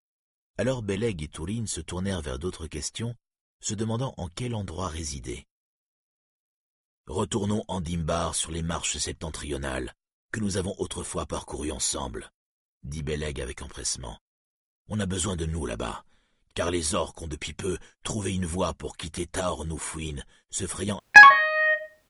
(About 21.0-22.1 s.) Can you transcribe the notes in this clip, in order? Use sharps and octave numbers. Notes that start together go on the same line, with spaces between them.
G#5
C#6
D#5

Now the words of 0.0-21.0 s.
Alors Beleg et Tourine se tournèrent vers d'autres questions, se demandant en quel endroit résider. Retournons en Dimbar sur les marches septentrionales, que nous avons autrefois parcourues ensemble, dit Beleg avec empressement. On a besoin de nous là-bas, car les orques ont depuis peu trouvé une voie pour quitter Taor Noufouine, se frayant